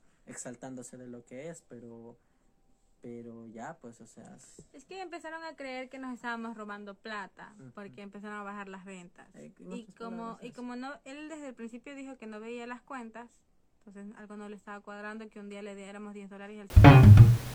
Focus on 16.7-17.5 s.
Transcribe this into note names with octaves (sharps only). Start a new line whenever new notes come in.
G#2
C#3
C3
G#2
A#2